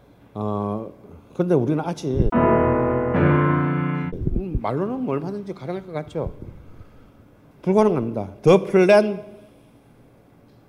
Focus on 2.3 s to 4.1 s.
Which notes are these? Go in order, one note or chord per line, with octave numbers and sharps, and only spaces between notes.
F1 E2 B2 B3 E4
F2 D3 F3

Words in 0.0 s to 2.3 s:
어, 근데 우리는 아직